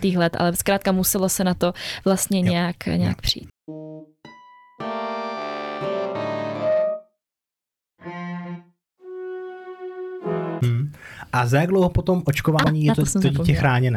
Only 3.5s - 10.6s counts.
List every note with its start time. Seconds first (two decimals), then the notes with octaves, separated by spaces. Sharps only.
3.68 D#3
4.25 B5
4.80 A3 A#3 G4 D5
5.36 D2
5.81 C3 F#3 G3 A3
6.15 A2 D3 D#4
6.55 F3 D#5 D6
8.02 F3
9.02 F#4
10.23 E3 F#3 G#3 F4 G#4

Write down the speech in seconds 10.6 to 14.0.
Hmm. A za jak dlouho potom očkování a, je to, to, to dítě chráněné?